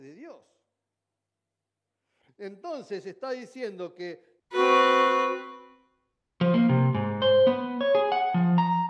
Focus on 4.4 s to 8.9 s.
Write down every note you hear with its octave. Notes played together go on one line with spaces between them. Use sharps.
C4 F#4 B4
F3
A#3
C3
G#2
C5
B3
C#5
G#4
F#5
F3
A#5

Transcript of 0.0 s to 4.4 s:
de Dios. Entonces está diciendo que,